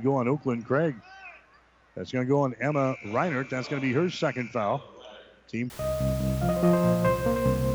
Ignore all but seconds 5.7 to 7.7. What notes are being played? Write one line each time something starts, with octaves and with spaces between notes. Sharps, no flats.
C2 D#5
C2
C2
F3 F5
D#5
C5
F3 D#5
C5
A#2
C2 C5
A#3
C5
C2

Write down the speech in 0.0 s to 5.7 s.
to go on Oakland Craig. That's going to go on Emma Reinert. That's going to be her second foul. Team